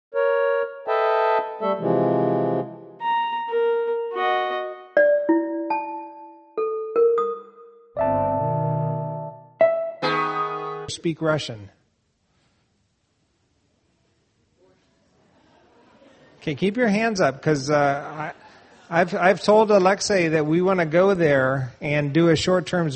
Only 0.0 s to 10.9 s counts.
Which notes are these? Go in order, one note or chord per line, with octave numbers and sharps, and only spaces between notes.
A#4 C#5
A4 B4 D#5 E5 G5 A5
G3 A3 A4 E5
C3 E3 F3 G#3
A#5
A#4
F#4 D#5
D5
E4
A5
A4
A#4
D#6
G1 C4 D5 E5 A5
B2 D#3
E5
D#3 B3 G#4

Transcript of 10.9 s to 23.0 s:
speak Russian? Okay, keep your hands up because uh, I've I've told Alexei that we want to go there and do a short-term